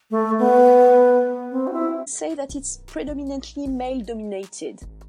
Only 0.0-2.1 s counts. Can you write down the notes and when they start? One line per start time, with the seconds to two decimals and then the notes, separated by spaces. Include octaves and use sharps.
0.11 A3
0.39 B3
1.52 C4
1.67 F#4
1.72 E4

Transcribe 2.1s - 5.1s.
say that it's predominantly male dominated.